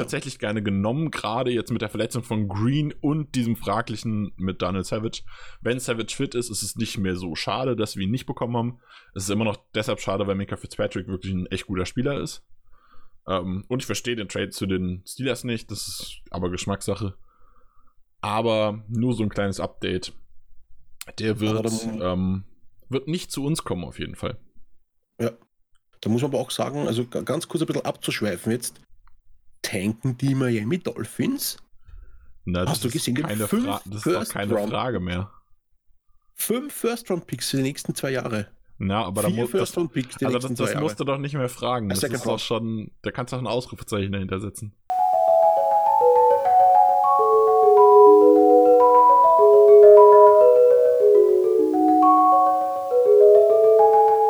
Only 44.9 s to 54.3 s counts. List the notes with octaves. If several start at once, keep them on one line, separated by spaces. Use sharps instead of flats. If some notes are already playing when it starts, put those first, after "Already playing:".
Already playing: F#5
G#5
E5
E5
G#5
C#5
G#5
A5
B4
A5
C#5
F#5
C#5
G#5
C#5
C#6
A4
A4
F#5
G#4
B5
G#4
D#4
B4
F#5
B4
B4
B5
B5
C#5
E5
G#4
C#5
G#4
D#5
B5
D#5
D#5
B4
B4
C#5
C#5
G#4
F#4
F#4
A4
D#4
F#5
F#5
C#6
F#5
C#5
C#5
C#5
C#5
B4
G#4
D#5
E5
A4
A4
G#5
G#5
G#5